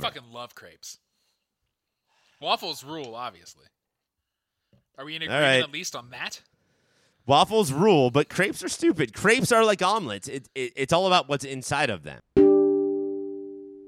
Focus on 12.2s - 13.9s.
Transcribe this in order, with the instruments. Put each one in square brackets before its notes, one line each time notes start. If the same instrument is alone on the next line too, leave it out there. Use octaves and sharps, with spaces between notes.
[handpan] D4 G4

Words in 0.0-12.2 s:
I fucking love crepes. Waffles rule, obviously. Are we in agreement right. at least on that? Waffles rule, but crepes are stupid. Crepes are like omelets. It, it, it's all about what's inside of them.